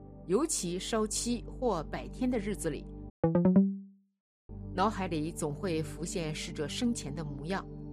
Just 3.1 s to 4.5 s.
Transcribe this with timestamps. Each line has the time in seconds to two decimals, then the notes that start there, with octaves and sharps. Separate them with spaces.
3.24 E3
3.35 F3
3.45 F#3
3.56 G3